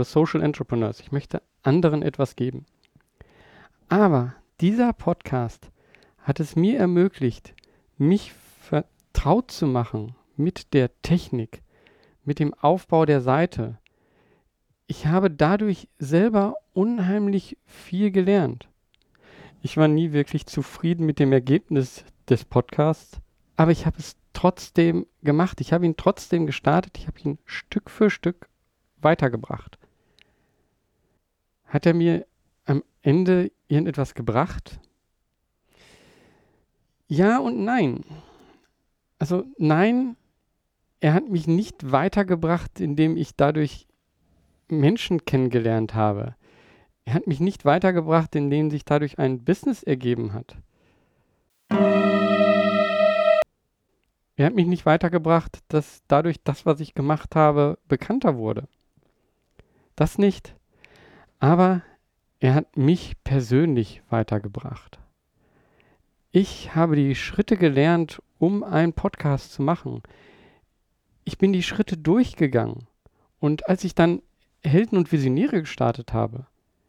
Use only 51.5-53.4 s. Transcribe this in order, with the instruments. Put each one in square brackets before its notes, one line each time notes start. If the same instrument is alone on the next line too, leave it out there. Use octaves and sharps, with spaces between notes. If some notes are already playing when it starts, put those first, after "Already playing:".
[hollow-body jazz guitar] G#2 G3 [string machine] D#5 E5